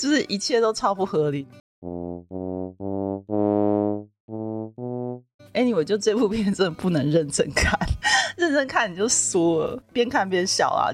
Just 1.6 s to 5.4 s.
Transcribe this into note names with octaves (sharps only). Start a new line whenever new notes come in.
F2
F#2
G2
G#2
A2
B2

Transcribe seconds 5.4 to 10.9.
Anyway，就这部片真的不能认真看，认真看你就输了，边看边笑啊！